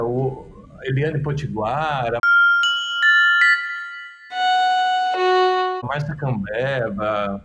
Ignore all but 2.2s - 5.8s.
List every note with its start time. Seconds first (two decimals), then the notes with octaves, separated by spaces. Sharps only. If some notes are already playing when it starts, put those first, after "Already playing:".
2.23 F6
2.63 F#7
3.03 A6
3.41 B6
4.33 F#5
5.16 F#4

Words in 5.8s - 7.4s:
Márcia Cambeba,